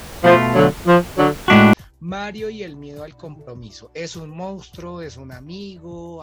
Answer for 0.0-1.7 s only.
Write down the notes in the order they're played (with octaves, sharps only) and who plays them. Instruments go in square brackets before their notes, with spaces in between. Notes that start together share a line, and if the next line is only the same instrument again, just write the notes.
[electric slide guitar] B2 A3 F4 [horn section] F3
[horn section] D3 F#3
F3
D3 F#3
[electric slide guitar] A2 G#3 D4 F#4